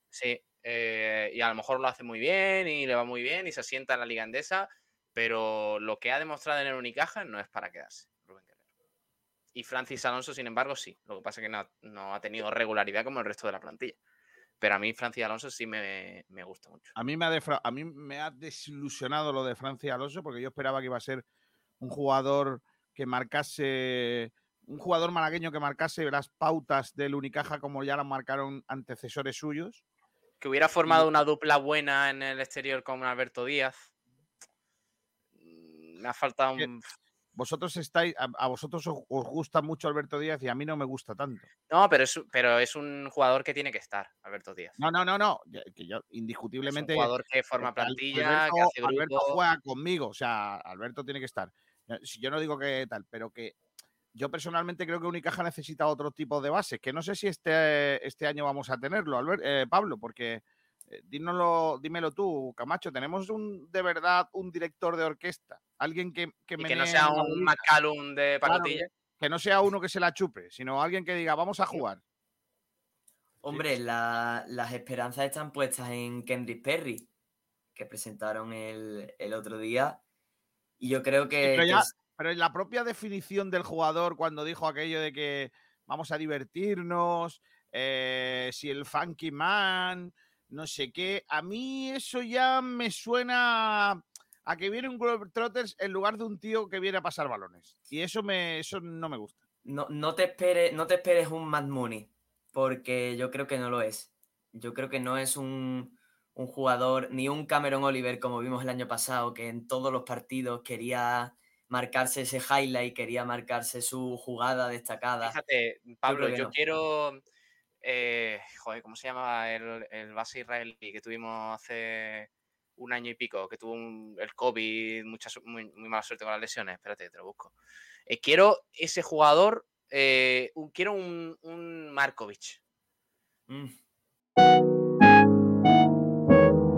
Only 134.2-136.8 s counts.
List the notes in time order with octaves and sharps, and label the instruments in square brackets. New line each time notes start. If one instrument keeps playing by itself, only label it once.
[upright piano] D#3 F#3 B3 F#4 [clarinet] F#5
[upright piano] G#2 D#3 G#3 C#4 G#4 [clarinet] G#5
[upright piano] D#3 A#3 E4 [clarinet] F#5
[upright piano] E2 D#3 G#3 B3 [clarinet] C#5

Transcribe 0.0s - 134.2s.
Sí, eh, y a lo mejor lo hace muy bien y le va muy bien y se asienta en la Liga Endesa, pero lo que ha demostrado en el Unicaja no es para quedarse, Rubén Guerrero. Y Francis Alonso, sin embargo, sí. Lo que pasa es que no, ha- no ha tenido regularidad como el resto de la plantilla. Pero a mí Francis Alonso sí me, me gusta mucho. A mí, me ha defra- a mí me ha desilusionado lo de Francia Alonso porque yo esperaba que iba a ser un jugador que marcase, un jugador malagueño que marcase las pautas del Unicaja como ya las marcaron antecesores suyos. Que hubiera formado una dupla buena en el exterior con Alberto Díaz. Mm, Me ha faltado un... Vosotros estáis, a, a vosotros os, os gusta mucho Alberto Díaz y a mí no me gusta tanto. No, pero es, pero es un jugador que tiene que estar, Alberto Díaz. No, no, no, no. Que yo indiscutiblemente. Es un jugador que forma plantilla, Alberto, que hace grupo. Alberto juega conmigo, o sea, Alberto tiene que estar. Si yo no digo que tal, pero que yo personalmente creo que Unicaja necesita otro tipo de bases, que no sé si este, este año vamos a tenerlo, Albert- eh, Pablo, porque eh, dínoslo, dímelo tú, Camacho, tenemos un de verdad un director de orquesta, alguien que, que, Y que no sea un. McCallum de Claro, pacotilla. que no sea uno que se la chupe, sino alguien que diga, vamos a jugar. Hombre, la- las esperanzas están puestas en Kendrick Perry, que presentaron el, el otro día. Y yo creo que, pero, que ya, es- pero en la propia definición del jugador, cuando dijo aquello de que vamos a divertirnos, eh, si el funky man, no sé qué, a mí eso ya me suena a que viene un Globetrotters en lugar de un tío que viene a pasar balones. Y eso, me, eso no me gusta. no, no te esperes, no te esperes un Mad Money, porque yo creo que no lo es. Yo creo que no es un, un jugador, ni un Cameron Oliver, como vimos el año pasado, que en todos los partidos quería marcarse ese highlight, quería marcarse su jugada destacada. Fíjate, Pablo, yo, no. quiero. eh, joder, ¿cómo se llamaba el, el base israelí que tuvimos hace un año y pico? Que tuvo un- el COVID, mucha, muy, muy mala suerte con las lesiones. Espérate, te lo busco. Eh, quiero ese jugador, eh, un- quiero un, un Markovic. Mm.